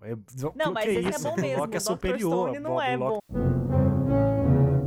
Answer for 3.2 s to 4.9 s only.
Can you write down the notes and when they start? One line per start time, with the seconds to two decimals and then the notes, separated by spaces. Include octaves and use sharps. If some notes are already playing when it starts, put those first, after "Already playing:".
3.34 F#1 F2 C3 B3
3.71 G1 F2 C#3 C4
4.07 A1 A2 C#4
4.44 F1 E2 C#3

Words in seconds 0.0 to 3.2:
É, Não, mas esse é bom Blue mesmo. Lock é superior. Stone não Blue é Lock bom.